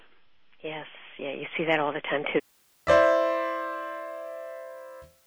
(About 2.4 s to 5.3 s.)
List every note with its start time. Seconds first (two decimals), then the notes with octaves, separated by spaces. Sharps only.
2.87 E4 C5 D5 E5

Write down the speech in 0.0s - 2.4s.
Yes, yeah, you see that all the time too.